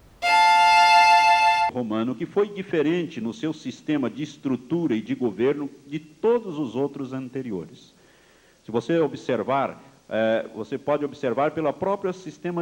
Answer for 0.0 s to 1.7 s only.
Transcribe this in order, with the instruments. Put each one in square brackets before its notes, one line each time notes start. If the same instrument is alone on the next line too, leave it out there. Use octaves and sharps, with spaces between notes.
[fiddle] F5 A5